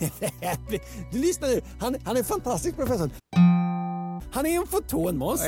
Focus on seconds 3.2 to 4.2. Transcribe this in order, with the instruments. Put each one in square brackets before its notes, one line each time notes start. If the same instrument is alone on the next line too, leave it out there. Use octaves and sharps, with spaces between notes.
[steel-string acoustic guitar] F3 G5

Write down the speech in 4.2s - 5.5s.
Han är en foton Måns.